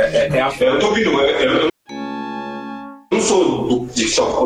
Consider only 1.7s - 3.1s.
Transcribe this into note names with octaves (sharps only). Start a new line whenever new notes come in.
C#2 A3 C#4 G#5 A5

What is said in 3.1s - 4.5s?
não sou de só